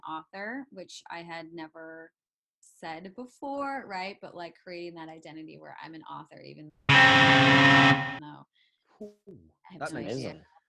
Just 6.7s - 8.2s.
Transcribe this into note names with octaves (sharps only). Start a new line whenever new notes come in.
C#3 C4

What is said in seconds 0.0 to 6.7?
author which i had never said before right? But like creating that identity where i'm an author even